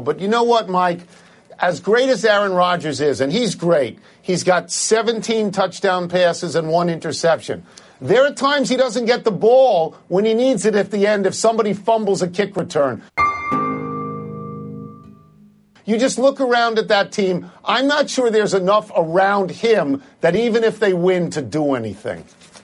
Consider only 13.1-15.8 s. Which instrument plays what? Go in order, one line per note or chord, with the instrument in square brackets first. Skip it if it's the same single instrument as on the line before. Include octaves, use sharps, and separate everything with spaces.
[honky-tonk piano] D6 C7
[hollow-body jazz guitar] G#2 C3 D#3